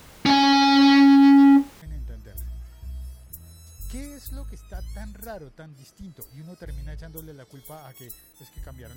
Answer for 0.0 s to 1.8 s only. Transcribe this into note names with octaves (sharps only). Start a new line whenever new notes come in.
C#4 G#5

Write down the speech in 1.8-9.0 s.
en entender. ¿Qué es lo que está tan raro, tan distinto? Y uno termina echándole la culpa a que es que cambiaron